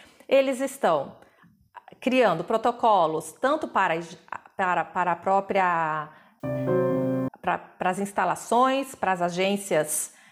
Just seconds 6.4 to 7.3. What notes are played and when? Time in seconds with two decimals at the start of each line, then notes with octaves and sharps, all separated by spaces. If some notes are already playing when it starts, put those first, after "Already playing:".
6.43 C3 D5
6.67 F#3 C5
6.90 C3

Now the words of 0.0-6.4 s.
Eles estão criando protocolos tanto para, para, para a própria